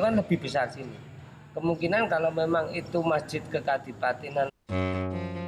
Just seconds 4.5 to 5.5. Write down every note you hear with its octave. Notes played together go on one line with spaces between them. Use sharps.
F#2
F3